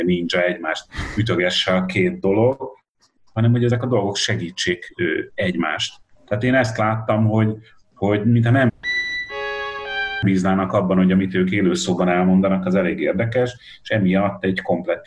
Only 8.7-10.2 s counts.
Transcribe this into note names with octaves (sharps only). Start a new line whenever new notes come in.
B6
G#4 C#5
G5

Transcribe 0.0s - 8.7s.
ninja egymást ütögesse a két dolog, hanem hogy ezek a dolgok segítsék egymást. Tehát én ezt láttam, hogy, hogy mintha nem